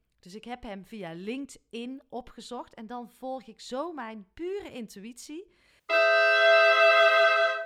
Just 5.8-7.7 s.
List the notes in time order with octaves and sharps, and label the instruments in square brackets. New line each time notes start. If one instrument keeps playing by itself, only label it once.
[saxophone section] G#4 C5 E5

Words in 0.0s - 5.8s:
Dus ik heb hem via LinkedIn opgezocht. En dan volg ik zo mijn pure intuïtie.